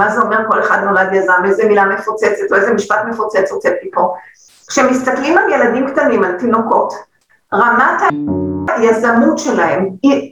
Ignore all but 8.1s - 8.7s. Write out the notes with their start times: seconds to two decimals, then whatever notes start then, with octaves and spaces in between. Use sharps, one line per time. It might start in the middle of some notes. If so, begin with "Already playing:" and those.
Already playing: D3
8.27 F#2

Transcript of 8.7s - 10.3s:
היזמות שלהם היא,